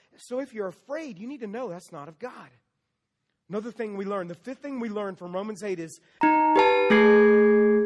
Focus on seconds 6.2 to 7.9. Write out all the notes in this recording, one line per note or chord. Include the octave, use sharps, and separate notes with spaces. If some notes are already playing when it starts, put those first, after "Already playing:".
D#4 A#5
G4 B4 A5
A3 G#4 G#6 C7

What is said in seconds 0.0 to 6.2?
So if you're afraid, you need to know that's not of God. Another thing we learn, the fifth thing we learn from Romans 8 is